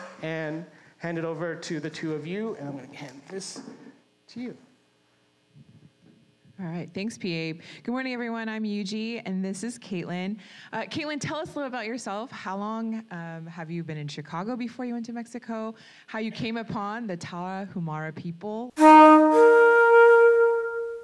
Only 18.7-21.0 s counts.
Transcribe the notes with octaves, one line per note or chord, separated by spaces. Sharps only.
D#4
A#4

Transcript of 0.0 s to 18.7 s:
and hand it over to the two of you. And I'm going to hand this to you. All right, thanks, PA. Good morning, everyone. I'm Yuji, and this is Caitlin. Uh, Caitlin, tell us a little about yourself. How long um, have you been in Chicago before you went to Mexico? How you came upon the Tarahumara people?